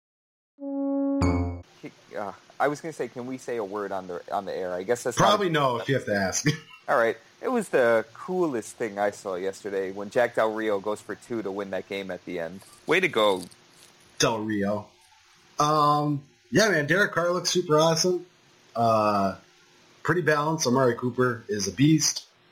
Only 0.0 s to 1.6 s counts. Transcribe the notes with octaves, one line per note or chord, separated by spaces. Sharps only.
C#4
F2 C#7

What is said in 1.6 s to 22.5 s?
Uh, I was going to say, can we say a word on the on the air? I guess that's probably no if you have to ask. All right, it was the coolest thing I saw yesterday when Jack Del Rio goes for two to win that game at the end. Way to go, Del Rio. Um, yeah, man, Derek Carr looks super awesome. Uh, pretty balanced. Amari Cooper is a beast.